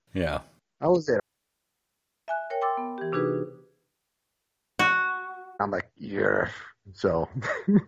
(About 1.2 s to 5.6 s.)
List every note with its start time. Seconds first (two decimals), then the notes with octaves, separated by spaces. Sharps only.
2.28 E5 G#5 F#6
2.50 A#4 C#5 G5
2.62 G5 C6 D6 E6 A6
2.77 B3
2.98 E3 G4
3.12 C3 D4 D#4 F#4 G#4 B4
4.79 F#4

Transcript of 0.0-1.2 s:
Yeah. That was it.